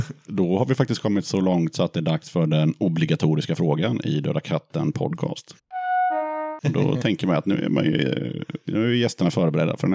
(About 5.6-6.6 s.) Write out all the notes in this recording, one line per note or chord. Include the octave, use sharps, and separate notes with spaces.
F#5
D#4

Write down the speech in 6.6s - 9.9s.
Och då tänker man att nu är, man ju, nu är gästerna förberedda för den